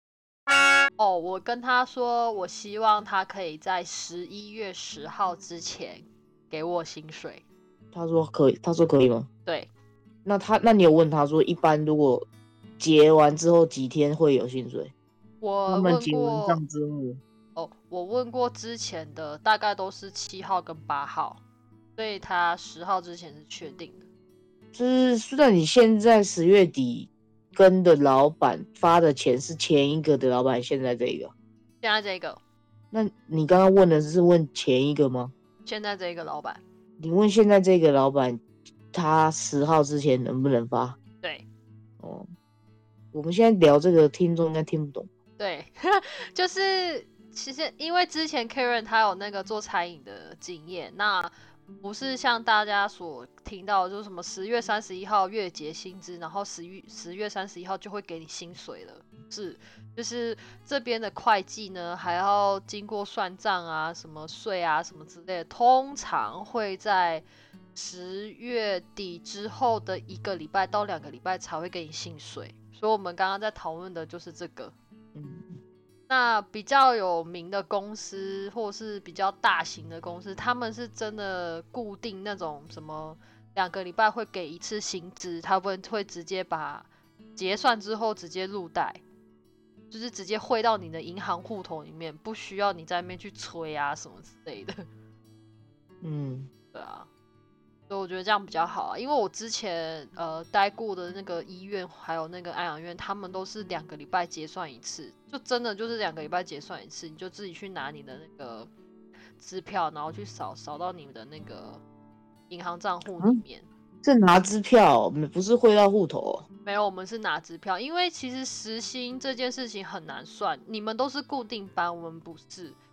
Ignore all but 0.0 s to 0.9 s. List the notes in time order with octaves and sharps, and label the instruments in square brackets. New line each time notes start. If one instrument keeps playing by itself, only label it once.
[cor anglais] C#4 [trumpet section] F#4 C#5